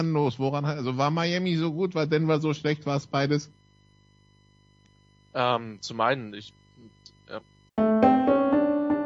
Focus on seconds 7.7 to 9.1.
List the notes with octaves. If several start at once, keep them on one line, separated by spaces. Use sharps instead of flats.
A3
C4
C#4
D4
D4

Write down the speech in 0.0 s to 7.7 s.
denn los? Woran also war Miami so gut, war Denver so schlecht, war es beides? Ähm, zum einen, ich, äh,